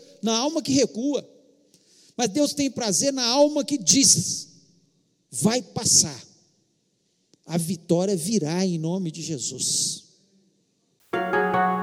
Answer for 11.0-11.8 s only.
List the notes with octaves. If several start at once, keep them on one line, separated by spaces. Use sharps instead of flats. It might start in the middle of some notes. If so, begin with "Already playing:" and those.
F#3 F5
F#3 G#4
F#3 F#4